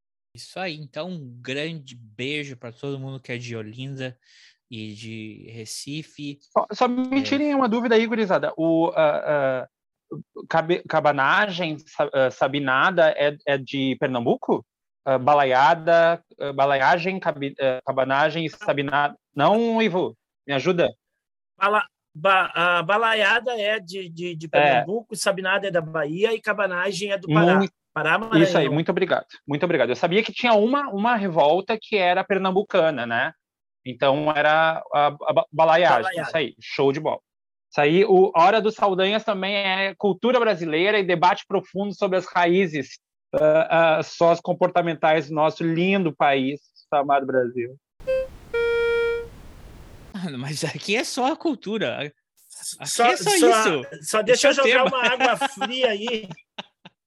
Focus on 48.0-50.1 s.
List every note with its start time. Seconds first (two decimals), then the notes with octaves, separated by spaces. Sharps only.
48.08 C5
48.54 A#4